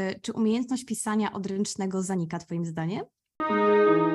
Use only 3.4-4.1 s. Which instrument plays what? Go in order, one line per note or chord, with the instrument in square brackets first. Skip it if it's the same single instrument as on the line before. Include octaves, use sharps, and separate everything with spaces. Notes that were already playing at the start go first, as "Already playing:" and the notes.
Already playing: [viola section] D#4
[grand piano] G#3
G#4
E3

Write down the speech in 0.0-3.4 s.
czy umiejętność pisania odręcznego zanika twoim zdaniem?